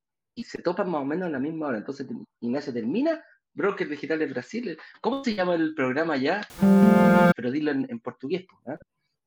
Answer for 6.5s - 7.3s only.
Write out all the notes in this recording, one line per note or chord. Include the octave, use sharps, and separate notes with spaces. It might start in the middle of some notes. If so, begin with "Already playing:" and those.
F3 G3
A3
A#3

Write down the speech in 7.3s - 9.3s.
Pero dilo en, portugués. ¿eh?